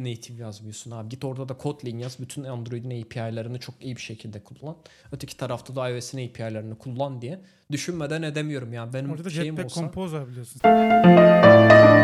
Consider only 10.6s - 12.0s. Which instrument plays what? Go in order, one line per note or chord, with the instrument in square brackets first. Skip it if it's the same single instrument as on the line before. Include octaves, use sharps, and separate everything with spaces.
[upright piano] A3 F5
F5
F3
D#5
A2 D5
D#5
D4